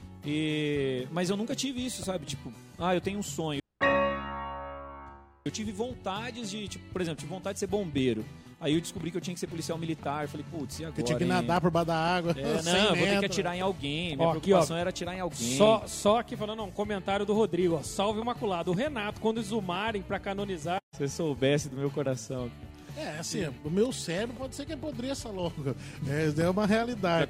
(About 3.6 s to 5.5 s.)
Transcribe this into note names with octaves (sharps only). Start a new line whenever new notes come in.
C#2 C#5 A#6 D#7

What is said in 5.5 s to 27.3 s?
Eu tive vontades de, tipo, por exemplo, tive vontade de ser bombeiro. Aí eu descobri que eu tinha que ser policial militar. Eu falei, putz, e agora? Que tinha que hein? nadar por baixo da água. É, 100 não, eu vou ter que atirar em alguém. Minha Ó, aqui, preocupação ó. era atirar em alguém. Só, só aqui falando, um comentário do Rodrigo, ó. Salve Imaculado. O Renato, quando exumarem pra canonizar. Se você soubesse do meu coração. É, assim, o meu cérebro pode ser que apodreça logo. É, é uma Já realidade.